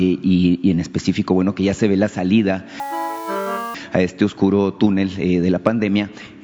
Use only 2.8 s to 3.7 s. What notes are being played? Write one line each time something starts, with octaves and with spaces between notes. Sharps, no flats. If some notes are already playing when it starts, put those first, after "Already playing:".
Already playing: C#4
E4
A4
G3
A#3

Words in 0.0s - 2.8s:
y, en específico, bueno, que ya se ve la salida